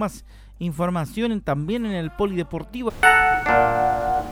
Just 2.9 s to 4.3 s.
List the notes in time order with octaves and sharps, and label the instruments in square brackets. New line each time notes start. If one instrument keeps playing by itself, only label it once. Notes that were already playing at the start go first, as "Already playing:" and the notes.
[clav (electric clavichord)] A4 A#5 [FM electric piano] F#5
[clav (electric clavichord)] A#2 D4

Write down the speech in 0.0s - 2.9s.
más información también en el Polideportivo